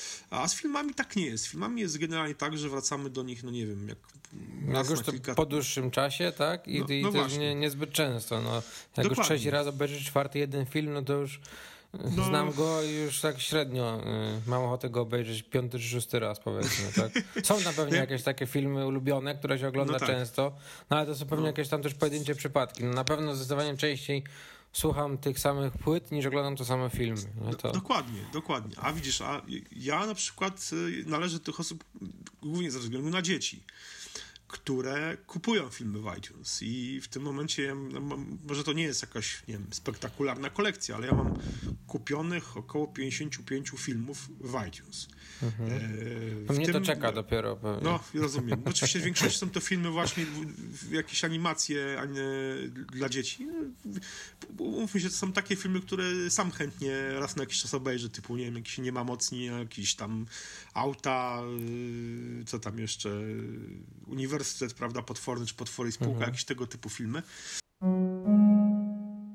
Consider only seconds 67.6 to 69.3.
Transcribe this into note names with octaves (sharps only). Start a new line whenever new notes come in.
F#3
G#3